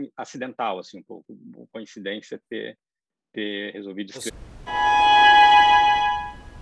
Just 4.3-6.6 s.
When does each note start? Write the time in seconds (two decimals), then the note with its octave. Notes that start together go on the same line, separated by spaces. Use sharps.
4.71 G#5 B5